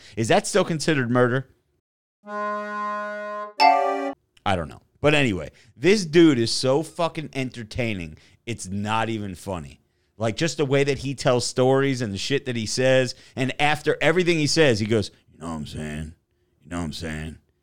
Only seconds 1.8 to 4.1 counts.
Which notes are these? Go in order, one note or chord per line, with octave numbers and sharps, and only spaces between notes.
G#3
C#4 G4 D5 F5 F#5 A5